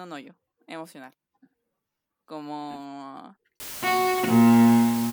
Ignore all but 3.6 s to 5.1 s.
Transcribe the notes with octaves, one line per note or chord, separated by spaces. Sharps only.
F#4
A#2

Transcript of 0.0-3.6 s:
un hoyo emocional. Como